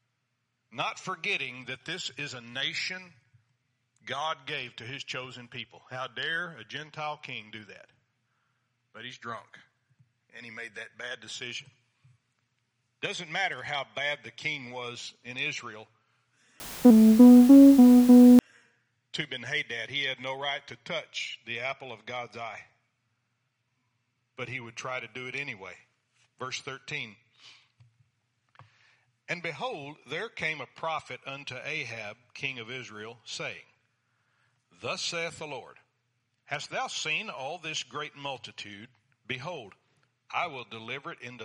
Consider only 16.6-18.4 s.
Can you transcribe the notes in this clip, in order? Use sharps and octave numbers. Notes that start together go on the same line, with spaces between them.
B3
A3
B3
C#4
B3
B3